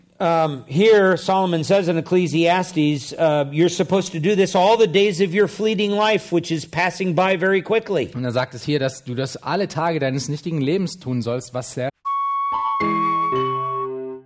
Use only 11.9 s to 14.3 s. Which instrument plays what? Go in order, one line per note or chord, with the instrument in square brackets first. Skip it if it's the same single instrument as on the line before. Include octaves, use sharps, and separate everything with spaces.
[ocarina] C#6
[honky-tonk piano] A5 B5
E3 G#3 C7
C3 F#7